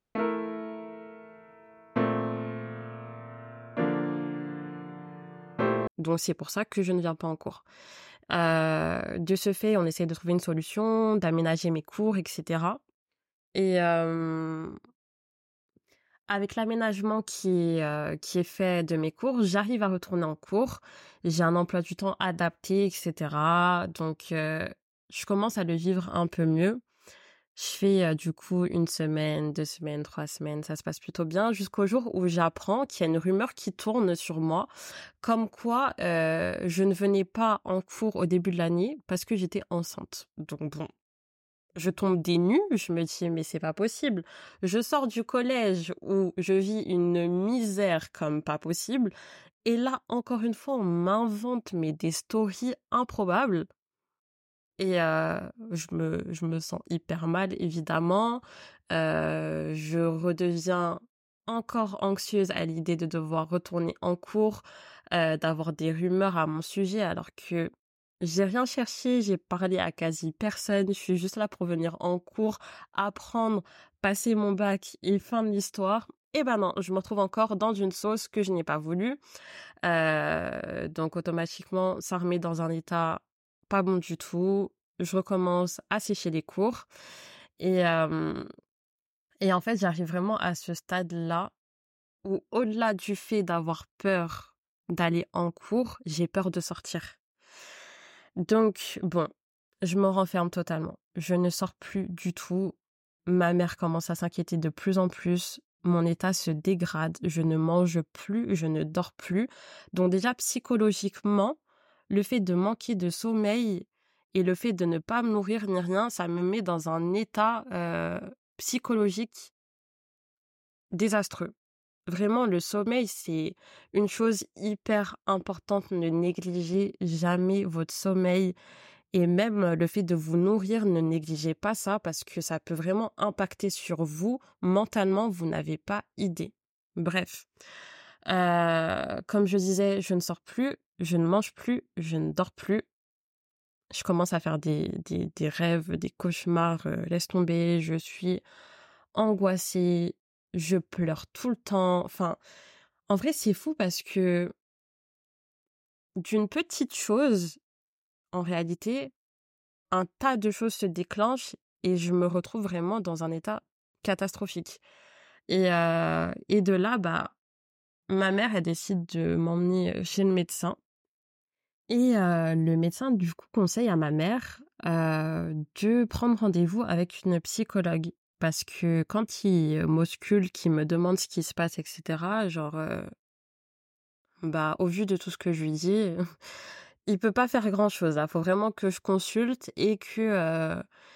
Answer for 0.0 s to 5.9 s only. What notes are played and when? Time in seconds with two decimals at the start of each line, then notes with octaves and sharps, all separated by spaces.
0.15 A3 E4 A#4
1.96 A#2 A3 C4
3.77 D3 F3 A#3 D4
5.59 A#2 A3 E4 G4 C5